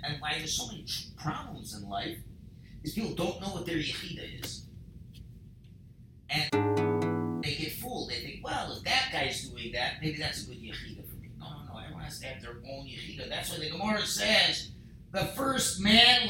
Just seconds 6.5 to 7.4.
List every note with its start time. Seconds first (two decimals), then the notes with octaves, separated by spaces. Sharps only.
6.52 G#2 D4
6.77 E3 B3
7.02 E3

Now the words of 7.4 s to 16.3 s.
they get fooled. They think, well, if that guy's doing that, maybe that's a good yechida for me. No, no, no. Everyone has to have their own yechida. That's why the Gemara says the first man